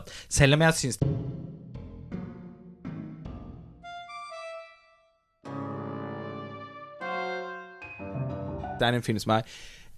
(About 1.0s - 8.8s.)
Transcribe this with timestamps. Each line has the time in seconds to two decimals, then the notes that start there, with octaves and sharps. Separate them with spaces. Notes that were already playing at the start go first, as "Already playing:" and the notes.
1.01 B2 E3 G3 C4
1.74 E1
2.12 D2 F3 F#3 A#3
2.85 D#3 F#3 A3 C4
3.25 E1 A#1
3.84 F5
4.09 D6
4.31 E5
5.45 A1 G#2 C#3 D5
7.01 F#3 F#4 C5 F5
7.82 D#7
7.99 G2
8.14 C3
8.29 G2
8.48 C2
8.63 F#5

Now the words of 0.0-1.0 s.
at selv om jeg syns